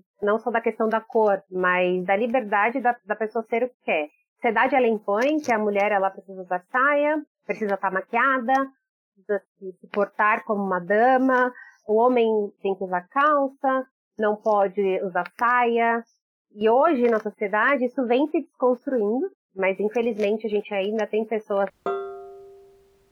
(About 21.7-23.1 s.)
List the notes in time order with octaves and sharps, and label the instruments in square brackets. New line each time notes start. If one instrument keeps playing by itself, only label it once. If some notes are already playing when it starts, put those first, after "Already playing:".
[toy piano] G4 B4 C#5 F5 D#6